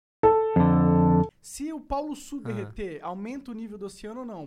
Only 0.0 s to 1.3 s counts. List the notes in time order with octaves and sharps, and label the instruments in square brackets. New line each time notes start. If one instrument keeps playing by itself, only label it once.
[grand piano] A4
[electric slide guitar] F2 D3